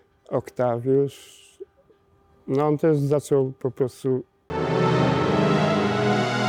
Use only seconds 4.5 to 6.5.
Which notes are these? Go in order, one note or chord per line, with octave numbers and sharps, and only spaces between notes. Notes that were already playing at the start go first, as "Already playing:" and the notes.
Already playing: E2 C3 D#3 F#3 A4
D#5
G2 D#3 G#3 E5
F5
B2 G#3 F#5
F5